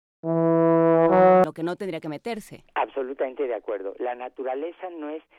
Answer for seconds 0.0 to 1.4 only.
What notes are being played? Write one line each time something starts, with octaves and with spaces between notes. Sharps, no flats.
E3
F#3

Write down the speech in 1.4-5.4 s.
lo que no tendría que meterse. Absolutamente de acuerdo. La naturaleza no es